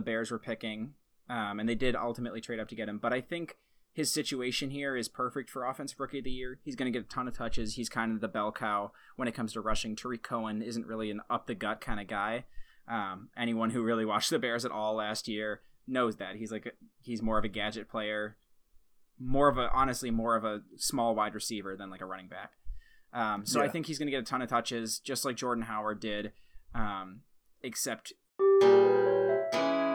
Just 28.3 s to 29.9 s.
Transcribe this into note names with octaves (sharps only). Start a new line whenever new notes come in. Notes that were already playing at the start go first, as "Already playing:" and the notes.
G4
A#2 G3 C4 G#4
A#4
B4
C5
C#5
E5
E3 G#3 C#4 E4 G#4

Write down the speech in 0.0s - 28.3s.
Bears were picking. Um, and they did ultimately trade up to get him. But I think his situation here is perfect for offensive rookie of the year. He's going to get a ton of touches. He's kind of the bell cow when it comes to rushing. Tarik Cohen isn't really an up the gut kind of guy. Um, anyone who really watched the Bears at all last year knows that he's like a, he's more of a gadget player, more of a honestly more of a small wide receiver than like a running back. Um, so Yeah. I think he's going to get a ton of touches, just like Jordan Howard did. Um, except